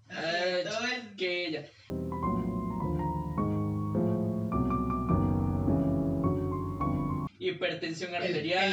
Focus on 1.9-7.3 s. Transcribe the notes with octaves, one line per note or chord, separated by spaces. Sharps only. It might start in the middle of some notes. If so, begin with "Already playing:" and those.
Already playing: E2 B2 G3 C4 D#4
B5
A#1 A2 F#3 B3 C6
A#5
D#2 D3 F3 B5
A#5
G#2 D#3 G#3 C#6
A2 F3 G#3
C2 B2 F#3 D6
D6
D6
F#1 F#2 D#3 F#3 B3 D6
F2 C#3 E3 G#3 C#4
F#2 D3 F#3 C#6
C6
G1 F2 D3 C#6
B5
C6